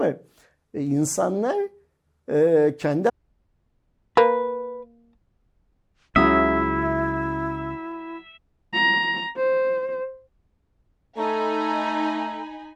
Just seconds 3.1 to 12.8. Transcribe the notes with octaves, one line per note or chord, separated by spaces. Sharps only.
A#3 B4
C#2 C#3 F#3 E4 E5 D#6
A#5
C5
A3 D#4 A4 G#5 A#5 B5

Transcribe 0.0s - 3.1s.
var. E, insanlar e, kendi